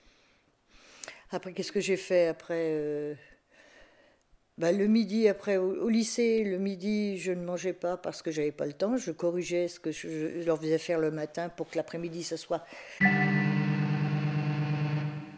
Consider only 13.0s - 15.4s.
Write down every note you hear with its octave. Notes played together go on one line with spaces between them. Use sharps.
D3 D#3 G3 F#5 A6 B6